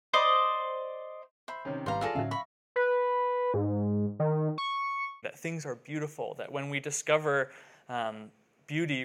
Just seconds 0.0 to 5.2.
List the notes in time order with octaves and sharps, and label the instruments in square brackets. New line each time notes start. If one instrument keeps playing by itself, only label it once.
[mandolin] C5 D5 D#5
[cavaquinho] C5 [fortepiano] E5 B5
[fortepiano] C3 D#3 [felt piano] C#4
[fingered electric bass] G#1 [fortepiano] G3 [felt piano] B4 F5 [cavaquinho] A#5 C6
[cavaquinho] F4 G#4 A4 [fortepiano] D5 F5 [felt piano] E6 A#6
[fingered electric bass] A2 D3 C#4 [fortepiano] F#3 F5 [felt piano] E5
[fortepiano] F5 C#6 [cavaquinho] B5
[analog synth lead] B4
G#2
D#3
C#6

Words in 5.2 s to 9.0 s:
that things are beautiful. That when we discover um, beauty,